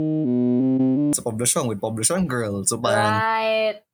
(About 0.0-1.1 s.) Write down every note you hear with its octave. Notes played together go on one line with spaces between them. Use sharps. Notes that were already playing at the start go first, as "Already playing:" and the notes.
Already playing: D#3
B2
C3
C3
D3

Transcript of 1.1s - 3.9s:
sa poblasyon with poblasyon girl. So parang, right.